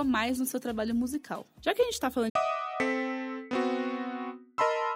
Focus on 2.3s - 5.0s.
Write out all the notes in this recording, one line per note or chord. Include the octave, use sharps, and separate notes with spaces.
D#5 E5 F#5 D6 D#6
C4 A4 B6 C#7
B3 C4 F#4
A#4 D#5 A5 B5 C6 E6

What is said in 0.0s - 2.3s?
mais no seu trabalho musical. Já que a gente está falando